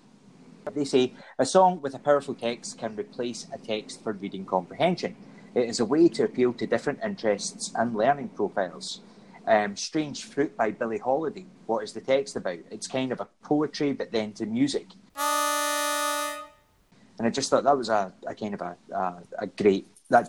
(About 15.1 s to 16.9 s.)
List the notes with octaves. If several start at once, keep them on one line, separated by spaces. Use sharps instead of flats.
D4 D#5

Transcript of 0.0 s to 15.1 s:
they say a song with a powerful text can replace a text for reading comprehension. It is a way to appeal to different interests and learning profiles. Um, Strange Fruit by Billie Holiday. What is the text about? It's kind of a poetry, but then to music.